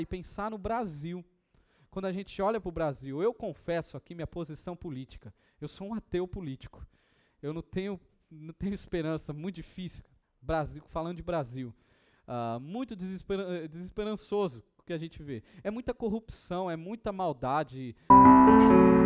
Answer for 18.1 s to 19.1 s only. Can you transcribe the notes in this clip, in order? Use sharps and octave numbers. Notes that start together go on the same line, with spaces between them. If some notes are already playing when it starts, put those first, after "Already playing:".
Already playing: C2 C3 G3 B5
C2
A3
F#3